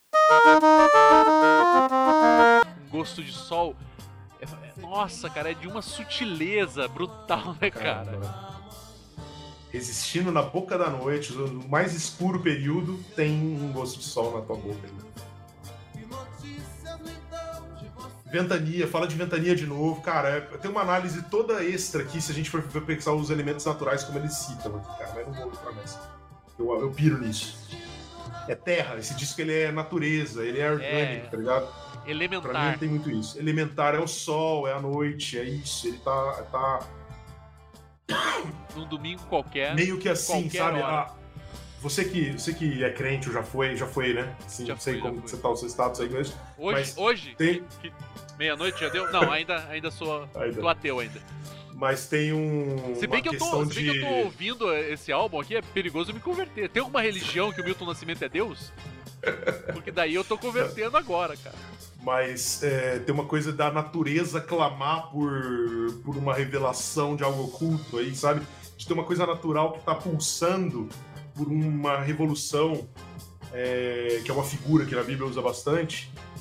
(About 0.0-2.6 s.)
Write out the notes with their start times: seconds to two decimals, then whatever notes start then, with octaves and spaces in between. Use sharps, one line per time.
0.14 D#5
0.30 A#4
0.45 D#4
0.62 D#4
0.78 D5
0.94 A4
1.10 D#4
1.26 D#4
1.42 A#4
1.58 F4
1.73 C4
1.90 C4
2.06 D#4
2.22 A#3
2.38 A#4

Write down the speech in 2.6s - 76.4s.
um gosto de sol. É- é- nossa, cara, é de uma sutileza brutal, né, cara? Resistindo na boca da noite, no mais escuro período, tem um gosto de sol na tua boca. né? Ventania, fala de ventania de novo, cara. é- tem uma análise toda extra aqui se a gente for for pensar os elementos naturais como eles citam aqui, cara. Mas não vou entrar nessa. Eu, eu piro nisso. É terra, esse disco ele é natureza, ele é orgânico, É. tá ligado? Pra mim Elementar. tem muito isso. Elementar é o sol, é a noite, é isso. Ele tá, tá Num domingo qualquer. meio que assim, sabe? hora. Ah, você que, você que é crente ou já foi, já foi, né? Assim, Já não sei fui, como você tá o seu status aí, mas Hoje, mas hoje tem- que- meia-noite já deu? Não, ainda, ainda sou, Ainda. tô ateu ainda. mas tem um Se bem, que eu, tô, se bem que eu tô ouvindo esse álbum aqui, é perigoso eu me converter. Tem alguma religião que o Milton Nascimento é Deus? Porque daí eu tô convertendo agora, cara. Mas é, tem uma coisa da natureza clamar por, por uma revelação de algo oculto aí, sabe? De ter uma coisa natural que tá pulsando por uma revolução, é, que é uma figura que na Bíblia usa bastante.